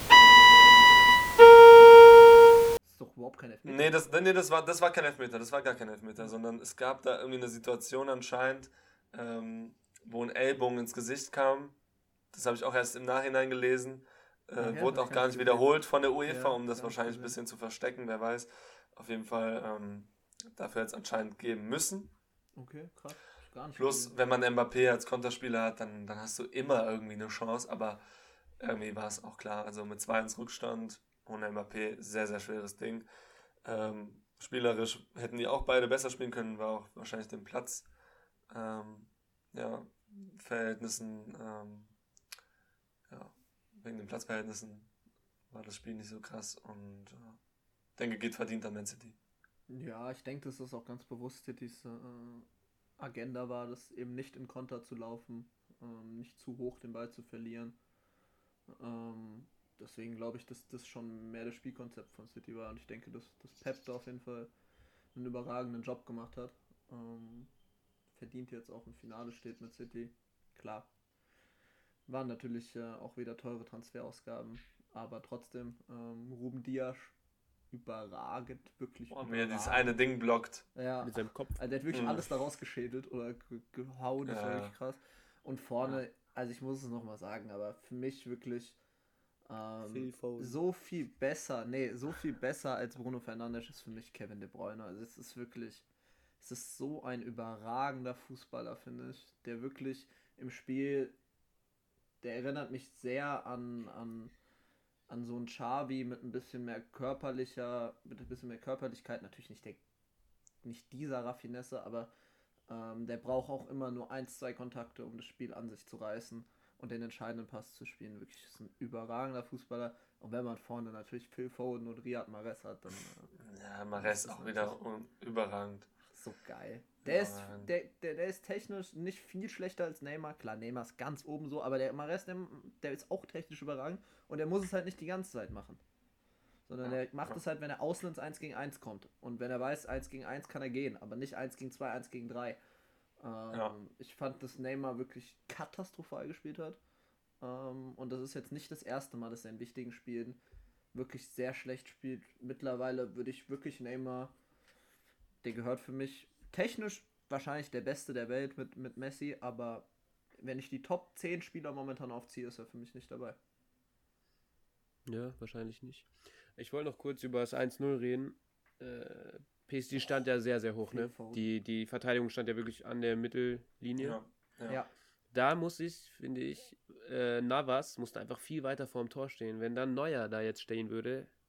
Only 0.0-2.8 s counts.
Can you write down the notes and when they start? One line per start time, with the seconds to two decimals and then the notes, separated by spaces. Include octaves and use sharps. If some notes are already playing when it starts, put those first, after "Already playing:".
0.10 B5
1.39 A#4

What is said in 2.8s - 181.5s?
Das ist doch überhaupt kein Elfmeter. Nee, das, nee, das, war, das war kein Elfmeter, das war gar kein Elfmeter, sondern es gab da irgendwie eine Situation anscheinend, ähm, wo ein Ellbogen ins Gesicht kam. Das habe ich auch erst im Nachhinein gelesen. Äh, wurde auch gar nicht wiederholt von der UEFA, ja, um das wahrscheinlich ein bisschen zu verstecken, wer weiß. Auf jeden Fall ähm, dafür jetzt anscheinend geben müssen. Okay, krass. Gar nicht Plus, wenn man Mbappé als Konterspieler hat, dann, dann hast du immer irgendwie eine Chance, aber irgendwie war es auch klar. Also mit 2 ins Rückstand ohne Mbappé, sehr, sehr schweres Ding. Ähm, spielerisch hätten die auch beide besser spielen können, war auch wahrscheinlich den Platz, ähm, ja, Verhältnissen, ähm, wegen den Platzverhältnissen war das Spiel nicht so krass und äh, denke, geht verdient an Man City. Ja, ich denke, dass das auch ganz bewusst Citys äh, Agenda war, das eben nicht in Konter zu laufen, ähm, nicht zu hoch den Ball zu verlieren. Ähm, deswegen glaube ich, dass das schon mehr das Spielkonzept von City war und ich denke, dass, dass Pep da auf jeden Fall einen überragenden Job gemacht hat. Ähm, verdient jetzt auch im Finale steht mit City. Klar. Waren natürlich äh, auch wieder teure Transferausgaben, aber trotzdem, ähm, Ruben Dias überragend, wirklich. Boah, mir dieses eine Ding blockt. Ja. Mit seinem Kopf. Also der hat wirklich mhm. alles daraus geschädelt oder gehauen, das ja. war wirklich krass. Und vorne, ja. also ich muss es nochmal sagen, aber für mich wirklich ähm, so viel besser, nee, so viel besser als Bruno Fernandes ist für mich Kevin De Bruyne. Also es ist wirklich, es ist so ein überragender Fußballer, finde ich, der wirklich im Spiel, der erinnert mich sehr an, an, an so einen Xavi mit ein bisschen mehr körperlicher, mit ein bisschen mehr Körperlichkeit, natürlich nicht der, nicht dieser Raffinesse, aber ähm, der braucht auch immer nur ein, zwei Kontakte, um das Spiel an sich zu reißen und den entscheidenden Pass zu spielen. Wirklich ist ein überragender Fußballer. Und wenn man vorne natürlich Phil Foden und Riyad Mahrez hat, dann. Äh, ja, Mahrez auch wieder überragend. So geil. Der ist, der, der, der ist technisch nicht viel schlechter als Neymar. Klar, Neymar ist ganz oben so, aber der Mahrez, der, der ist auch technisch überragend und der muss es halt nicht die ganze Zeit machen. Sondern ja, er macht es halt, wenn er außen 1 gegen 1 kommt. Und wenn er weiß, 1 gegen 1 kann er gehen, aber nicht 1 gegen 2, 1 gegen 3. Ähm, ja. Ich fand, dass Neymar wirklich katastrophal gespielt hat. Ähm, und das ist jetzt nicht das erste Mal, dass er in wichtigen Spielen wirklich sehr schlecht spielt. Mittlerweile würde ich wirklich Neymar, der gehört für mich technisch wahrscheinlich der Beste der Welt mit, mit Messi, aber wenn ich die Top 10 Spieler momentan aufziehe, ist er für mich nicht dabei. Ja, wahrscheinlich nicht. Ich wollte noch kurz über das 1-0 reden. Äh, PSG stand ja sehr, sehr hoch, ne? Die, die Verteidigung stand ja wirklich an der Mittellinie. Ja. ja. ja. Da muss ich, finde ich, äh, Navas musste einfach viel weiter vorm Tor stehen. Wenn dann Neuer da jetzt stehen würde,